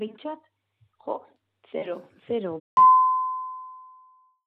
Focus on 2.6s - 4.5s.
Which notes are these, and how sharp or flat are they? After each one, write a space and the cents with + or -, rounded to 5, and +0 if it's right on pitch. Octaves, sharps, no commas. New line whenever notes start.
C6 -35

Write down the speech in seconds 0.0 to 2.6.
behintzat, jo, zero, zero,